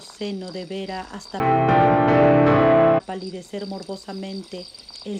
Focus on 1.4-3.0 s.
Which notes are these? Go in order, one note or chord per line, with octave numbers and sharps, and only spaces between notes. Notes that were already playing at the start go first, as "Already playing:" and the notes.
Already playing: C3 E3 A3 G5
A#2 F3 A3 D4 G5
C3 E3 A3 D4
A2 E3 A3 C4 E4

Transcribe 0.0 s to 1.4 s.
seno de Vera hasta